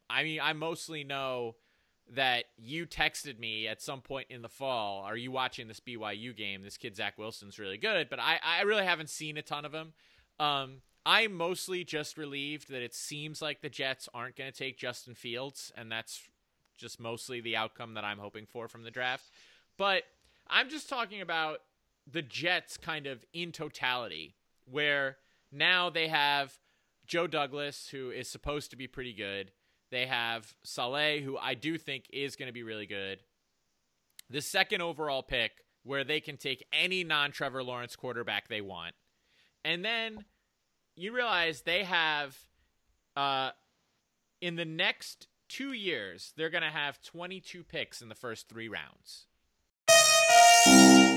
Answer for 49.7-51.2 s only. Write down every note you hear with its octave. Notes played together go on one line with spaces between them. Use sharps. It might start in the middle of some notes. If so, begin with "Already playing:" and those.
D#5 E5
A#4 F5
C2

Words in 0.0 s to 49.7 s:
I mean, I mostly know that you texted me at some point in the fall. Are you watching this BYU game? This kid Zach Wilson's really good, but I I really haven't seen a ton of him. Um, I'm mostly just relieved that it seems like the Jets aren't going to take Justin Fields, and that's just mostly the outcome that I'm hoping for from the draft. But I'm just talking about the Jets kind of in totality, where now they have Joe Douglas, who is supposed to be pretty good. They have Saleh, who I do think is going to be really good. The second overall pick, where they can take any non Trevor Lawrence quarterback they want. And then you realize they have, uh, in the next two years, they're going to have 22 picks in the first three rounds